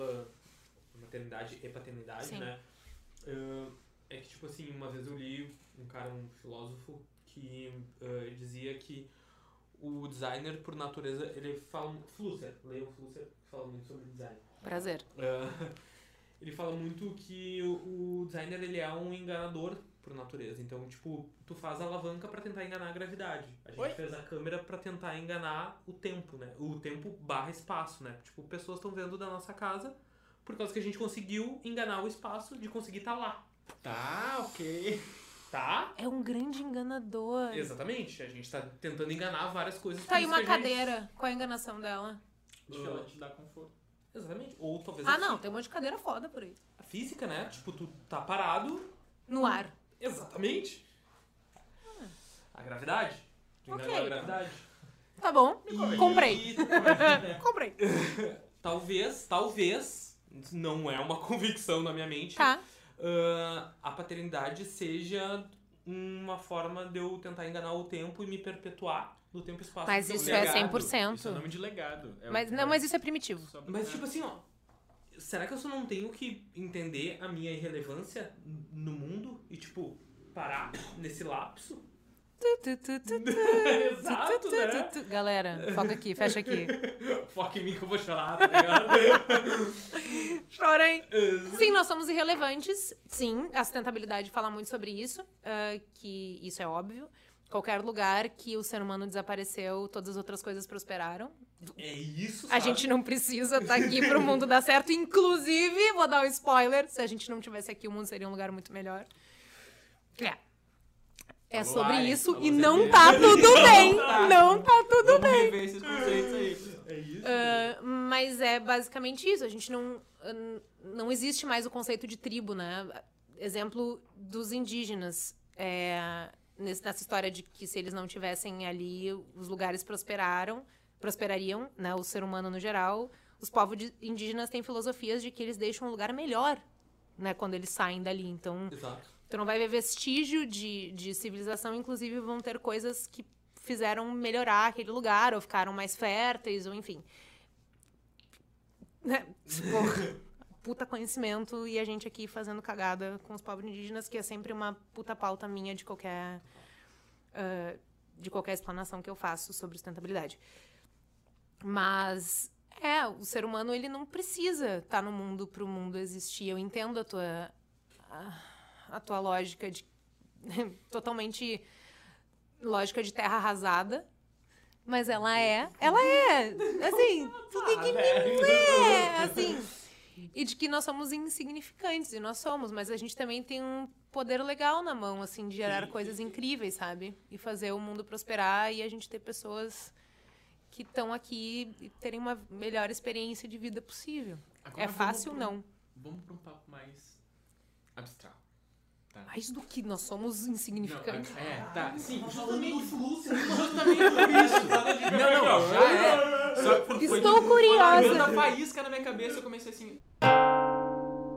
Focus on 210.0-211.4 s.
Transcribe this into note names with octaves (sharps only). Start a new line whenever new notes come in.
D3 C4 D#4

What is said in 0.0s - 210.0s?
da maternidade e paternidade, Sim. né? Ah, é que, tipo assim, uma vez eu li um cara, um filósofo, que ah, dizia que o designer, por natureza, ele fala... Flusser, leia o Flusser, que fala muito sobre design. Prazer. Ah, ele fala muito que o o designer ele é um enganador por natureza. Então, tipo, tu faz a alavanca pra tentar enganar a gravidade. A gente Oi? fez a câmera pra tentar enganar o tempo, né? O tempo barra espaço, né? Tipo, pessoas estão vendo da nossa casa por causa que a gente conseguiu enganar o espaço de conseguir estar lá. Tá, ok. Tá? É um grande enganador. Exatamente. A gente tá tentando enganar várias coisas. Tá por aí uma que a gente- cadeira. Qual é a enganação dela? De que ela te dá conforto. Exatamente. Ou talvez Ah, não, tem um monte de cadeira foda por aí. a física, né? Tipo, tu tá parado, No ar. Exatamente. A gravidade. Tu Ok. enganou a gravidade. Tá bom. E- Comprei. Comprei. talvez, talvez, não é uma convicção na minha mente, Tá. ah, a paternidade seja uma forma de eu tentar enganar o tempo e me perpetuar no tempo e espaço. Mas isso legado- é 100%. Isso é nome de legado. É Mas, o- não, mas isso é primitivo. Mas tipo assim, ó. Será que eu só não tenho que entender a minha irrelevância no mundo e, tipo, parar nesse lapso? Exato, né? Galera, foca aqui, fecha aqui. Foca em mim que eu vou chorar, tá ligado? Chorem. Sim, nós somos irrelevantes. Sim, a sustentabilidade fala muito sobre isso, ah, que isso é óbvio. Qualquer lugar que o ser humano desapareceu, todas as outras coisas prosperaram. É isso, A sabe? gente não precisa estar aqui pro mundo dar certo. Inclusive, vou dar um spoiler: se a gente não tivesse aqui, o mundo seria um lugar muito melhor. É. É sobre isso e não viu? tá tudo bem. tá. Não tá tudo Vamos bem. rever esses conceitos aí. É isso. Ah, mas é basicamente isso. A gente não. ah, Não existe mais o conceito de tribo, né? Exemplo dos indígenas. É, nessa história de que se eles não tivessem ali, os lugares prosperaram, prosperariam, né? O ser humano no geral. Os povos indígenas têm filosofias de que eles deixam um lugar melhor, né? Quando eles saem dali. Então, Exato. Tu não vai ver vestígio de, de civilização, inclusive vão ter coisas que fizeram melhorar aquele lugar, ou ficaram mais férteis, ou enfim. Né? Puta conhecimento e a gente aqui fazendo cagada com os povos indígenas, que é sempre uma puta pauta minha de qualquer. ah, de qualquer explanação que eu faço sobre sustentabilidade. Mas é, o ser humano ele não precisa estar no mundo para o mundo existir. Eu entendo a tua a, a tua lógica de totalmente lógica de terra arrasada, mas ela é, ela é, assim, tu tem que é, assim, e de que nós somos insignificantes e nós somos, mas a gente também tem um poder legal na mão, assim, de gerar coisas incríveis, sabe? E fazer o mundo prosperar e a gente ter pessoas que estão aqui e terem uma melhor experiência de vida possível. Agora É vamos fácil, pro- não. Vamos pra um papo mais abstrato. Tá? Mais do que nós somos insignificantes. Não, é, tá, sim, Justamente justamente, por isso. Não, não, já é. Só foi- foi- Estou foi curiosa. uma grande faísca na minha cabeça, eu comecei assim,